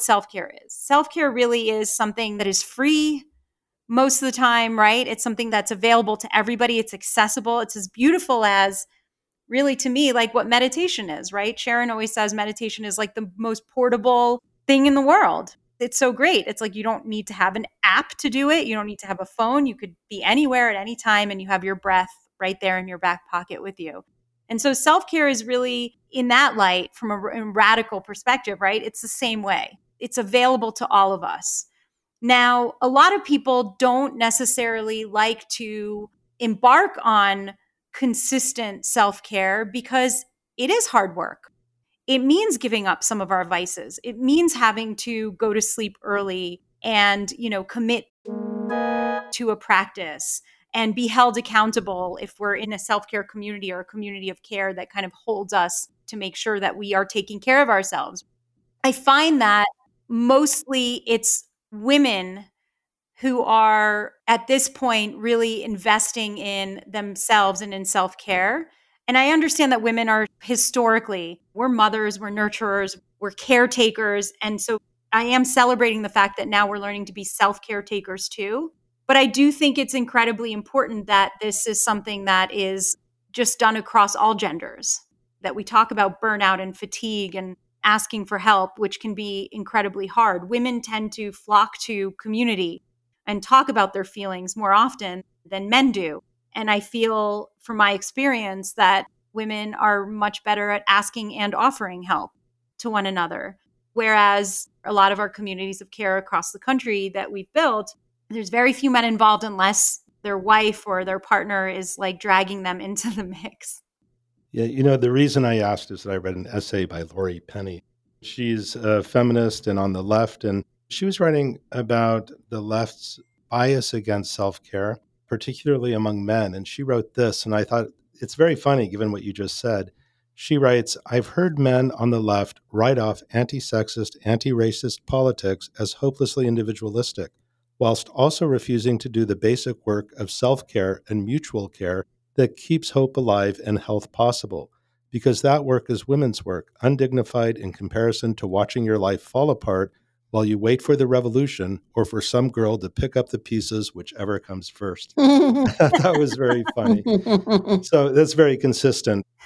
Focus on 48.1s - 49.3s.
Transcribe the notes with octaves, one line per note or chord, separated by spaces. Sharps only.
G#3 A#3
A#3 B4 D#5 G#5